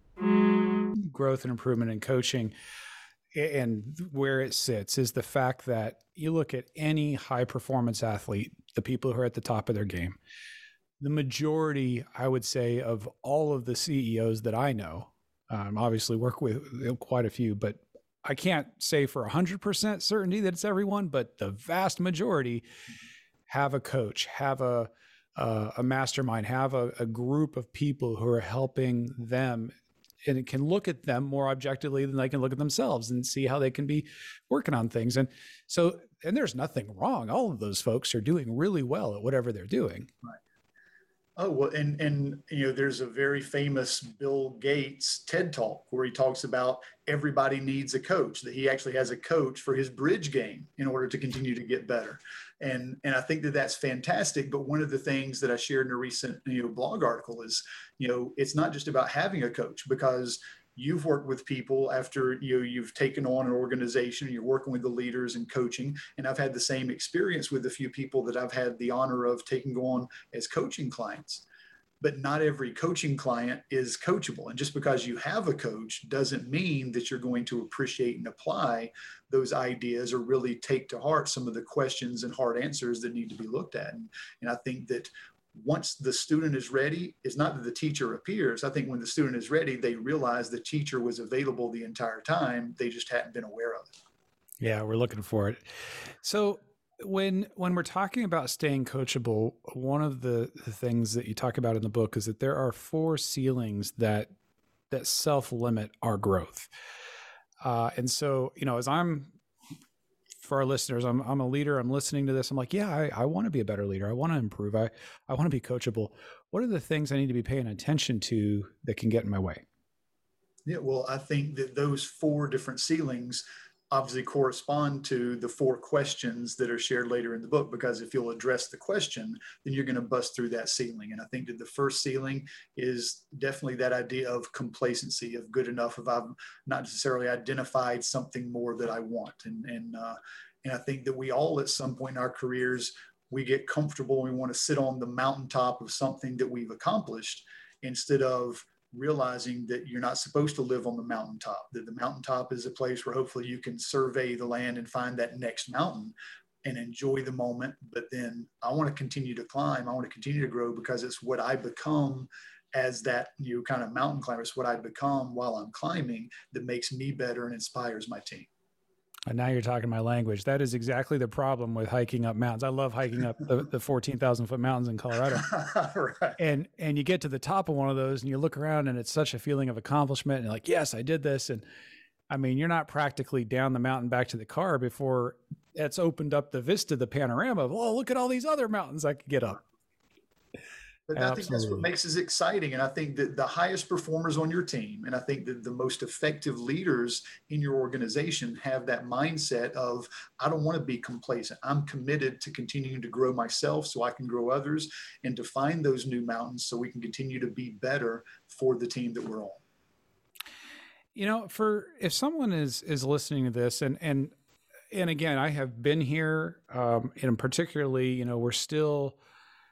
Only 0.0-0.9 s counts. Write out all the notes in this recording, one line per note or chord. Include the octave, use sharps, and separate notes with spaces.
F#3 G#3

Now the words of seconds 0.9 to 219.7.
growth and improvement in coaching and where it sits is the fact that you look at any high performance athlete, the people who are at the top of their game. The majority, I would say, of all of the CEOs that I know, um, obviously work with quite a few, but I can't say for 100% certainty that it's everyone, but the vast majority have a coach, have a uh, a mastermind, have a, a, group of people who are helping them and it can look at them more objectively than they can look at themselves and see how they can be working on things. And so, and there's nothing wrong. All of those folks are doing really well at whatever they're doing. Right. Oh well, and and you know, there's a very famous Bill Gates TED talk where he talks about everybody needs a coach. That he actually has a coach for his bridge game in order to continue to get better, and and I think that that's fantastic. But one of the things that I shared in a recent you know blog article is, you know, it's not just about having a coach because you've worked with people after you know, you've taken on an organization you're working with the leaders and coaching and i've had the same experience with a few people that i've had the honor of taking on as coaching clients. But not every coaching client is coachable and just because you have a coach doesn't mean that you're going to appreciate and apply those ideas or really take to heart some of the questions and hard answers that need to be looked at. And, and i think that once the student is ready, it's not that the teacher appears. I think when the student is ready, they realize the teacher was available the entire time. They just hadn't been aware of it. Yeah, we're looking for it. So when when we're talking about staying coachable, one of the, the things that you talk about in the book is that there are four ceilings that that self limit our growth. Uh, and so, you know, as I'm for our listeners, I'm, I'm a leader. I'm listening to this. I'm like, yeah, I, I want to be a better leader. I want to improve. I, I want to be coachable. What are the things I need to be paying attention to that can get in my way? Yeah, well, I think that those four different ceilings obviously correspond to the four questions that are shared later in the book because if you'll address the question then you're going to bust through that ceiling. And i think that the first ceiling is definitely that idea of complacency of good enough if i've not necessarily identified something more that i want. And and uh, and i think that we all at some point in our careers we get comfortable and we want to sit on the mountaintop of something that we've accomplished instead of realizing that you're not supposed to live on the mountaintop, that the mountaintop is a place where hopefully you can survey the land and find that next mountain and enjoy the moment. But then I want to continue to climb, I want to continue to grow because it's what I become as that you kind of mountain climber. It's what I become while I'm climbing that makes me better and inspires my team. And now you're talking my language. That is exactly the problem with hiking up mountains. I love hiking up the, the 14,000 foot mountains in Colorado. right. And and you get to the top of one of those and you look around and it's such a feeling of accomplishment and you're like, yes, I did this. And I mean, you're not practically down the mountain back to the car before it's opened up the vista, the panorama of, oh, look at all these other mountains I could get up. But Absolutely. I think that's what makes it exciting. And I think that the highest performers on your team, and I think that the most effective leaders in your organization have that mindset of, I don't want to be complacent. I'm committed to continuing to grow myself so I can grow others and to find those new mountains so we can continue to be better for the team that we're on. You know, for if someone is is listening to this and and and again, I have been here, um, and particularly, you know, we're still